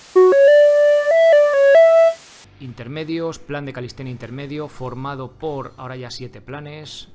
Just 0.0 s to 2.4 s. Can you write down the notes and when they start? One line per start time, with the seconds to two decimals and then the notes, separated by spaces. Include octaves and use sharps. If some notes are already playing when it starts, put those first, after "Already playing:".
0.16 F#4
0.32 C#5
0.48 D5
1.11 E5
1.33 D5
1.53 C#5
1.75 E5